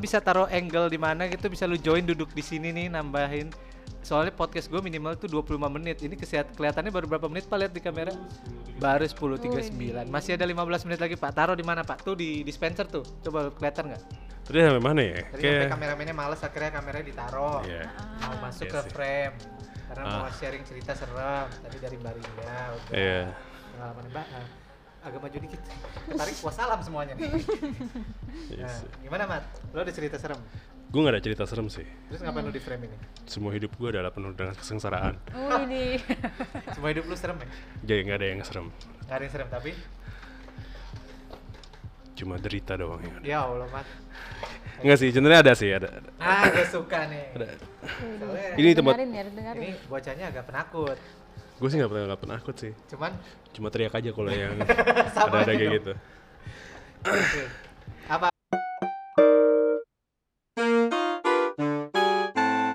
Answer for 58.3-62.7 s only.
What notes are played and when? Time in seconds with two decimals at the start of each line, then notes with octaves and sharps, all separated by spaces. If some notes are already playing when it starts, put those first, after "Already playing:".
58.53 F#5
58.82 G5
59.17 D#4 A#4 C5 D5
60.57 A#3
60.91 D#4 F4 C#5 D#5 F5
61.24 D4 F4 G4 A#4 B4
61.59 D3
61.94 G3 F#4 G#4 D5 G#5
62.36 A2 C4 F#5 A5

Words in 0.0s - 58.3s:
bisa taruh angle di mana gitu bisa lu join duduk di sini nih nambahin soalnya podcast gue minimal tuh 25 menit. Ini kesiat kelihatannya baru berapa menit pak lihat di kamera? Baru 10.39 masih ada 15 menit lagi pak. Taruh di mana pak? Tuh di dispenser tuh. Coba kelihatan nggak? Tadi sampai mana ya? Tadi Kayak sampai kameramennya males akhirnya kameranya ditaruh. Iya. mau masuk Iya ke sih. frame. Karena mau Ah. sharing cerita serem tadi dari Mbak Rinda udah. Iya. pengalaman Mbak ah, agak maju dikit. Tarik wassalam semuanya. Nih Iya nah, gimana Mat? lo ada cerita serem? Gue gak ada cerita serem sih. terus ngapain lo di frame ini? Semua hidup gue adalah penuh dengan kesengsaraan. Oh ini. semua hidup lu serem ya? Jadi gak ada yang serem. Gak ada yang serem tapi Cuma derita doang yang ada. ya Allah Mat Enggak sih, sebenarnya ada sih, ada. ada. ah gue suka nih ada. Soalnya Ini tempat- dengerin ya, dengerin. ini bocahnya agak penakut Gue sih gak pernah gak pernah takut sih. cuman Cuma teriak aja kalau yang ada-ada kayak dong. gitu. Apa